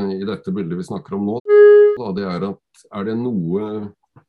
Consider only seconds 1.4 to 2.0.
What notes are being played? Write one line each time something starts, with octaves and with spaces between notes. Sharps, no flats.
G#4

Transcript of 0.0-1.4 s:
i dette, bildet vi snakker om nå.